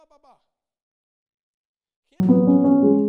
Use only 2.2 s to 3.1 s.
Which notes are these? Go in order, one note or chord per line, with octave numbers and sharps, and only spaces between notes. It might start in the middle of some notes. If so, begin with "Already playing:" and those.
Already playing: F#3
B3
C#4
C#4
G#3